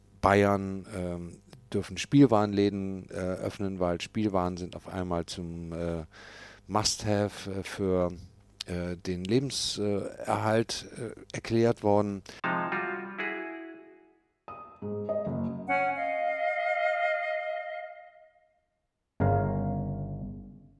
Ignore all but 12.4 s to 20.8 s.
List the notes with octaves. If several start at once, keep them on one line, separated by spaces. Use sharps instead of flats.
C3 F3 G#3 D#4 F5 A5
G3 F4 F#4
E4 F#4 G#4
D#6
G#2
D#5
F#1
C#4 F#5
D#5 F5
G1 C#3 A#4 F5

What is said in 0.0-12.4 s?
Bayern ähm, dürfen Spielwarenläden äh, öffnen, weil Spielwaren sind auf einmal zum äh, Must-Have äh, für äh, den Lebenserhalt äh, erklärt worden.